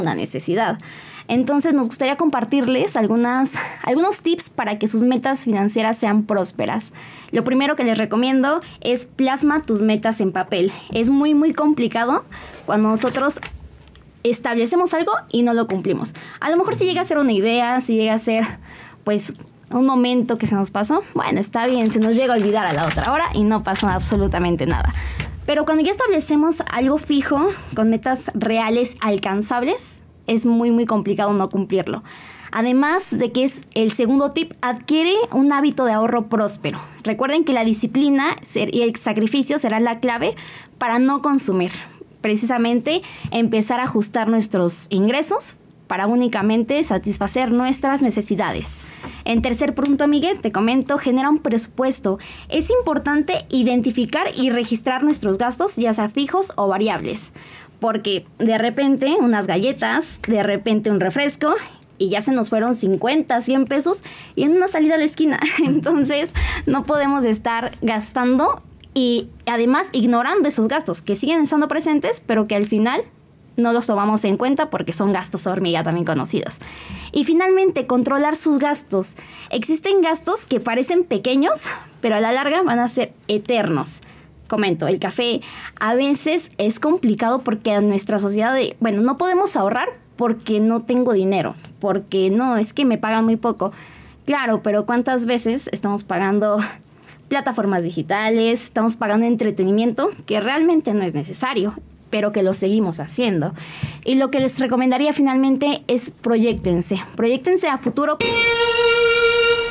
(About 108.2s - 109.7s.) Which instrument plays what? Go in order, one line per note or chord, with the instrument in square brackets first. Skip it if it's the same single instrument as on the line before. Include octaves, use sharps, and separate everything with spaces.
[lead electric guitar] A#4